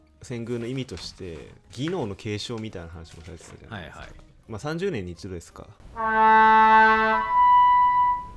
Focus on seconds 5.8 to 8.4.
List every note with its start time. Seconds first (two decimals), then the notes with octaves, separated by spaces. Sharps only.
5.97 A3
7.13 B5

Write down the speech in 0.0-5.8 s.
遷宮の意味として技能の継承みたいな話もされてたじゃないですか、はいはい。まあ、30年に一度ですか？